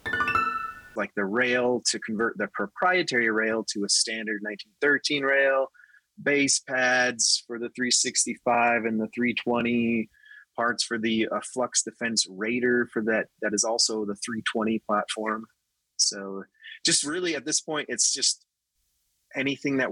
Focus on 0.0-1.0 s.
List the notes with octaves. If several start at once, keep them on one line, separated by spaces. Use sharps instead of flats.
A6
F#6
D6
E7
E6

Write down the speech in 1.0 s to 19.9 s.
like the rail to convert the proprietary rail to a standard 1913 rail, base pads for the 365 and the 320, parts for the uh, Flux Defense Raider for that. That is also the 320 platform. So just really at this point, it's just anything that